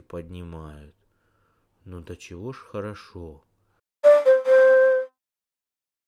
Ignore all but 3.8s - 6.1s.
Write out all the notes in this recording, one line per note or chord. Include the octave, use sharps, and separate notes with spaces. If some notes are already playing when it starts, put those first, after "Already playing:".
D5
C5
C5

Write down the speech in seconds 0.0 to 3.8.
поднимают. Ну до чего ж хорошо.